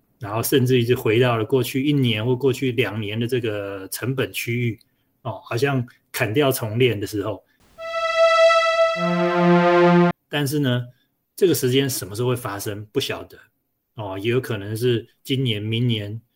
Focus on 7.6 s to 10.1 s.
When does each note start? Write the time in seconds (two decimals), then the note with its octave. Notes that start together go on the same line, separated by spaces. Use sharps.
7.77 E5
8.95 F3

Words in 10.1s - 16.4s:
但是呢，这个时间什么时候会发生不晓得哦，也有可能是今年、明年、